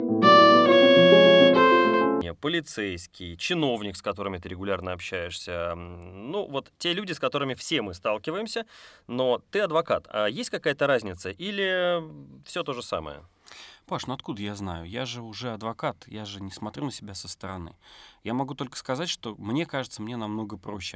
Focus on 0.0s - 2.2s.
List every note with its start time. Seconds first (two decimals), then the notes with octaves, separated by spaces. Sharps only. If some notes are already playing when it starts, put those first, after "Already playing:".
Already playing: A#3 B3 E4
0.08 A2
0.22 F#3 D5
0.37 E4
0.52 B3
0.67 F4 C#5
0.82 C4
0.96 F3
1.12 G#3
1.26 F4
1.41 C4
1.55 A4 C5
1.71 F4
1.85 A3
2.01 C#4